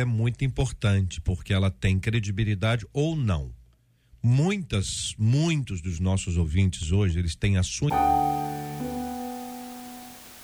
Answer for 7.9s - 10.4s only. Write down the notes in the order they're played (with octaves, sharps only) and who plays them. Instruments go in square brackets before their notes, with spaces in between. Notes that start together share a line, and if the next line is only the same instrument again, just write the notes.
[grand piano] D2 D#6 [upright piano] F#5 G5 A5
[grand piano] B3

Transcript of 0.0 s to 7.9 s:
muito importante porque ela tem credibilidade ou não. Muitas, muitos dos nossos ouvintes hoje, eles têm a sua